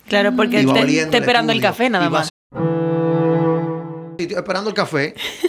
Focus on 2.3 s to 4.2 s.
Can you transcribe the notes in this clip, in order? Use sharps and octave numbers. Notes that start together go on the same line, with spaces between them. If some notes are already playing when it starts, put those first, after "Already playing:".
D3 E3